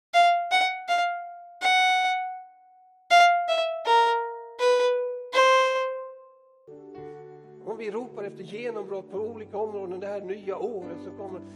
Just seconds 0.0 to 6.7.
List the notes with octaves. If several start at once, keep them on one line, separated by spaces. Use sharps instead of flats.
F5
F#5
F5
F#5
F5
E5
A#4
B4
C5